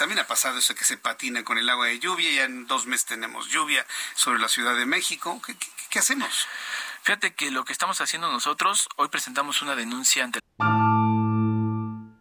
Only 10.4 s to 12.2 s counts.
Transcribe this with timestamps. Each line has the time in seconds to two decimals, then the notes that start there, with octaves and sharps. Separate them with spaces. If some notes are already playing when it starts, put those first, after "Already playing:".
10.60 A2 A5 D6 F6